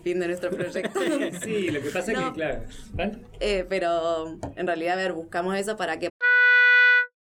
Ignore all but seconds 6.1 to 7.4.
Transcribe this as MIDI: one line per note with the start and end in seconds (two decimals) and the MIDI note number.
6.23 7.00 71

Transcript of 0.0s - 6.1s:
fin de nuestro proyecto? sí, lo que pasa es que, claro. Eh, pero en realidad, a ver, buscamos eso para qué?